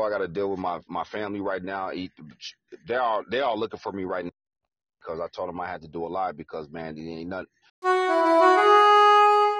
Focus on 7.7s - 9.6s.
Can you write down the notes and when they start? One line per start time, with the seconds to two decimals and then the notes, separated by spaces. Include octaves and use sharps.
7.84 F#4
8.08 E4
8.24 E4
8.40 F#4
8.57 G#4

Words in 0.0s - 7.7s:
I gotta deal with my my family right now. Eat. They are they are looking for me right now because I told them I had to do a live because man, ain't nothing.